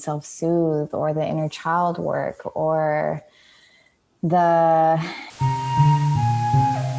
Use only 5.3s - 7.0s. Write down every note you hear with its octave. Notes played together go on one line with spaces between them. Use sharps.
C3 A#5
D3
A#2 G#5
C3
D#5
F5